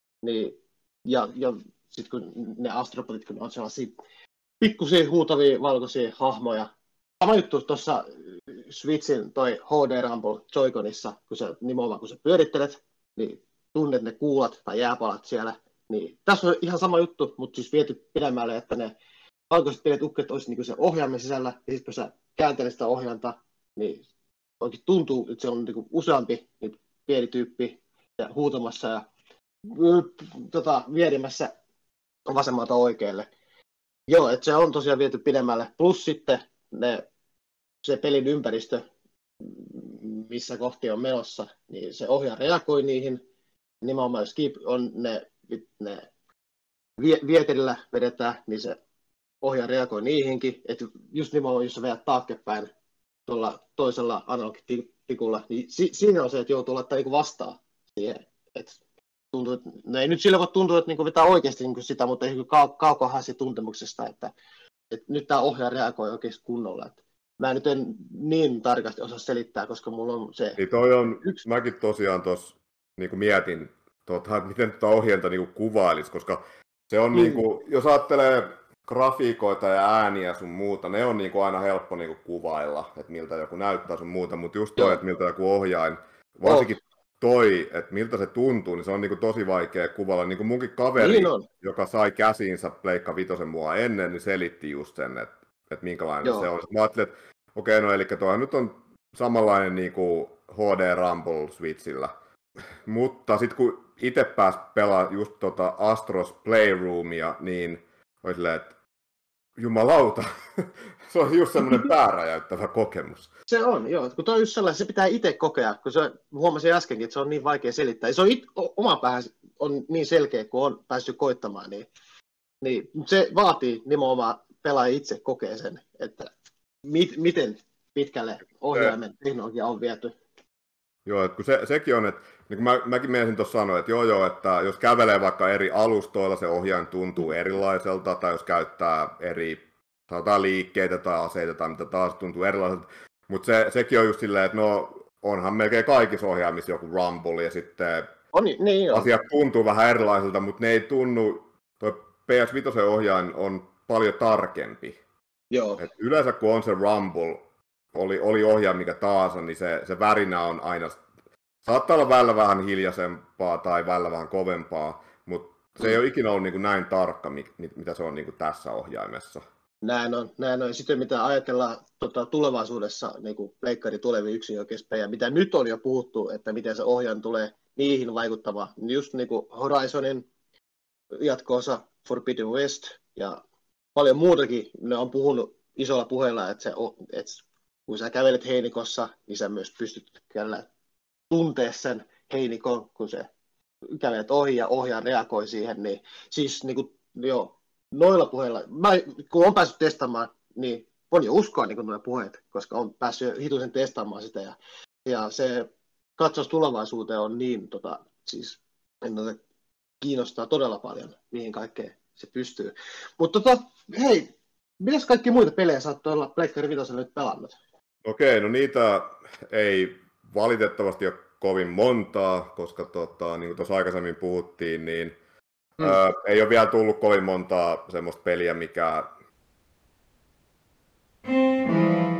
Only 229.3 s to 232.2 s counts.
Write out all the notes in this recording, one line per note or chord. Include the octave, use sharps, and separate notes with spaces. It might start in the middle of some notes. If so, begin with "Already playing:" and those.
C4
E3 F3 G3 G#3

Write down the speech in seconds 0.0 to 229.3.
niin, ja, ja sitten kun ne astropotit, kun on sellaisia pikkusia huutavia valkoisia hahmoja. Sama juttu tuossa Switchin toi HD Rumble Joy-Conissa, kun sä nimenomaan kun sä pyörittelet, niin tunnet ne kuulat tai jääpalat siellä, niin, tässä on ihan sama juttu, mutta siis viety pidemmälle, että ne valkoiset pienet ukket olisi niin se ohjaimen sisällä, ja sitten kun sä kääntelet sitä ohjainta, niin oikein tuntuu, että se on niin useampi niin pieni tyyppi ja huutamassa ja tota, vierimässä vasemmalta oikealle. Joo, että se on tosiaan viety pidemmälle. Plus sitten ne, se pelin ympäristö, missä kohti on menossa, niin se ohjaa reagoi niihin. Nimenomaan jos on ne ne vieterillä vedetään, niin se ohjaa reagoi niihinkin. Että just nimenomaan, jos sä vedät taaksepäin tuolla toisella analogitikulla, niin si- siinä on se, että joutuu laittaa niinku vastaan siihen. Et tuntuu, että, no ei nyt sillä voi tuntua, että niinku vetää oikeasti niinku sitä, mutta ei kau- kaukohan se tuntemuksesta, että, että nyt tämä ohjaa reagoi oikeasti kunnolla. Että mä nyt en niin tarkasti osaa selittää, koska mulla on se... Niin toi on, yksi... mäkin tosiaan tuossa niin mietin tota, miten tuota ohjelta niin kuvailisi, koska se on, mm. niin kuin, jos ajattelee grafiikoita ja ääniä sun muuta, ne on niin kuin aina helppo niin kuin kuvailla, että miltä joku näyttää sun muuta, mutta just toi, että miltä joku ohjain, varsinkin oh. toi, että miltä se tuntuu, niin se on niin kuin tosi vaikea kuvailla. Niin kuin munkin kaveri, niin joka sai käsiinsä Pleikka Vitosen mua ennen, niin selitti just sen, että, että minkälainen Joo. se on. Mä ajattelin, että okei, okay, no eli tuohan nyt on samanlainen niin kuin HD Rumble Switchillä, mutta sitten kun itse pääsi pelaamaan just tota Astros Playroomia, niin oli silleen, että jumalauta, se on just semmoinen pääräjäyttävä kokemus. Se on, joo. Kun toi on just sellainen, se pitää itse kokea, kun se huomasin äskenkin, että se on niin vaikea selittää. Se on it, oma päähän on niin selkeä, kun on päässyt koittamaan, niin, niin se vaatii nimenomaan pelaaja itse kokee sen, että mit, miten pitkälle ohjaimen teknologia on viety. Joo, että kun se, sekin on, että niin kuin mä, mäkin mietin tuossa sanoa, että joo joo, että jos kävelee vaikka eri alustoilla, se ohjain tuntuu erilaiselta, tai jos käyttää eri sanotaan liikkeitä tai aseita tai mitä taas tuntuu erilaiselta, mutta se, sekin on just silleen, että no onhan melkein kaikissa ohjaamissa joku rumble ja sitten on, niin asiat tuntuu vähän erilaiselta, mutta ne ei tunnu, tuo PS5 ohjain on paljon tarkempi. Joo. Et yleensä kun on se rumble, oli, oli ohjaa mikä on, niin se, se värinä on aina, saattaa olla välillä vähän hiljaisempaa tai välillä vähän kovempaa, mutta se ei ole ikinä ollut niin kuin näin tarkka, mitä se on niin kuin tässä ohjaimessa. Näin on, näin on. Sitten mitä ajatellaan tota, tulevaisuudessa niin kuin pleikkari tuleviin yksinkerkeispejä, mitä nyt on jo puhuttu, että miten se ohjaan tulee niihin vaikuttava, just niin kuin Horizonin jatkoosa Forbidden West ja paljon muutakin, ne on puhunut isolla puheella, että, se, että kun sä kävelet heinikossa, niin sä myös pystyt käydä tuntee sen heinikon, kun se kävelet ohi ja ohjaa reagoi siihen, niin siis niin kuin, joo, noilla puheilla, mä, kun on päässyt testaamaan, niin voin jo uskoa niin nuo puheet, koska on päässyt hituisen testaamaan sitä ja, ja se katsaus tulevaisuuteen on niin, tota, siis ole, kiinnostaa todella paljon, mihin kaikkeen se pystyy. Mutta tota, hei, mitäs kaikki muita pelejä sä oot tuolla Pleikkari nyt pelannut? Okei, no niitä ei valitettavasti ole kovin montaa, koska tota, niin kuin tuossa aikaisemmin puhuttiin, niin mm. ää, ei ole vielä tullut kovin montaa semmoista peliä, mikä